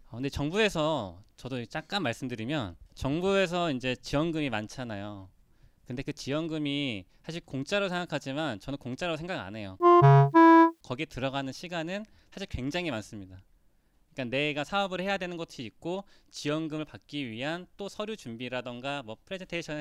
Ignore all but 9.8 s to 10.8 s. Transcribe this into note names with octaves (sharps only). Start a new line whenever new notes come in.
F4
C#3
E4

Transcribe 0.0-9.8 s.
어, 근데 정부에서 저도 잠깐 말씀드리면 정부에서 이제 지원금이 많잖아요. 근데 그 지원금이 사실 공짜로 생각하지만 저는 공짜로 생각 안 해요.